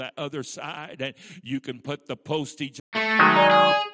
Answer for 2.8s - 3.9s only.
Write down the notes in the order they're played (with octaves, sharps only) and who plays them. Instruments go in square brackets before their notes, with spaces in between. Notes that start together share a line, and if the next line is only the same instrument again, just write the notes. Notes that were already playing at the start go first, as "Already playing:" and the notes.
[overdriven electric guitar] A3
[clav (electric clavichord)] D#3 F#3 G#3
[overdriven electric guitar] D#4 [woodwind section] D5 G#5
[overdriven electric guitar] G#4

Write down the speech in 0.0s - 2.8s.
the other side and you can put the postage